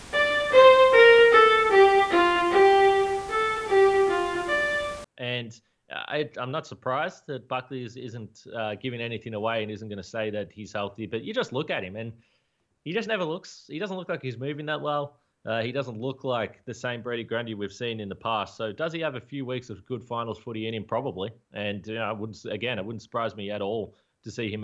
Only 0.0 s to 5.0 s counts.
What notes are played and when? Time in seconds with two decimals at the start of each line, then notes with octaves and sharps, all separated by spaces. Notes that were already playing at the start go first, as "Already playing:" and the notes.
0.13 D5
0.52 C5
0.93 A#4
1.32 A4
1.71 G4
2.11 F4
2.51 G4
3.30 A4
3.68 G4
4.08 F4
4.48 D5